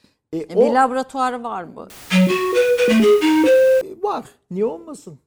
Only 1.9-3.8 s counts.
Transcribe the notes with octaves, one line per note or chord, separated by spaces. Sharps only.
F#3
F#4
B4
B4
A3
G#4
D#4
C5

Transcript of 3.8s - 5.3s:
e, Var. Niye olmasın?